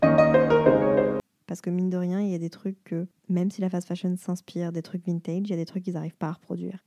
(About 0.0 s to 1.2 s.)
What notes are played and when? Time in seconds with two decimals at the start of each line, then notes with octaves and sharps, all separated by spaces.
0.02 D#3 A#3 C#4 D#5
0.18 D#5
0.34 C5
0.50 A#4
0.66 C#3 G#3 C4 D#4 C5
0.82 C#5
0.97 C5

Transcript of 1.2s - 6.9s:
Parce que mine de rien, il y a des trucs que, même si la fast fashion s'inspire des trucs vintage, il y a des trucs qu'ils n'arrivent pas à reproduire.